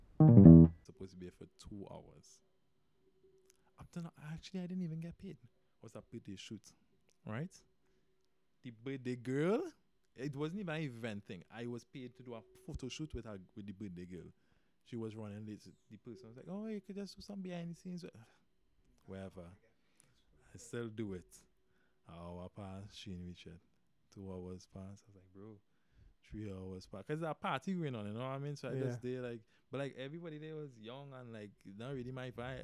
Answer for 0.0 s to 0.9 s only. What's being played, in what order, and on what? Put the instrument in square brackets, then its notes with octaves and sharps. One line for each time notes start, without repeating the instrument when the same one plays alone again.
[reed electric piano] D#3
A#2
G2
E2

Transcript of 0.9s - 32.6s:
supposed to be there for two hours. Up to now, actually, I didn't even get paid. Was a birthday shoot, right? The birthday girl, it wasn't even an event thing. I was paid to do a photo shoot with her with the birthday girl. She was running late. The person was like, "Oh, you could just do some behind the scenes." whatever." I still do it. An hour passed, she didn't reach yet. Two hours passed. I was like, bro, three hours passed. Cause there's a party going on, you know what I mean? So I Yeah. just did like, but like everybody there was young and like not really my vibe.